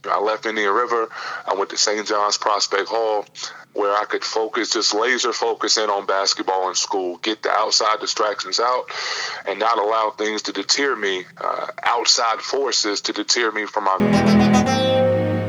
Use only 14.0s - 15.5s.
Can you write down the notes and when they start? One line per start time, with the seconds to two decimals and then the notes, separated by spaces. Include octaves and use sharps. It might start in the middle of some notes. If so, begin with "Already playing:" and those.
Already playing: E2 B2 G#3
14.13 G3
14.26 A3
14.39 B3
14.53 B3
14.66 G#2 F3 A#3 C4 D#4 F#4